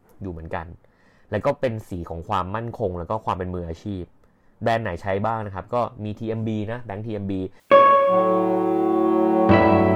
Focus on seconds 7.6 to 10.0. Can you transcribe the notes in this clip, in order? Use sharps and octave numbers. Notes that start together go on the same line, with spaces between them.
C#5
A2 F#3
G2 E4 E5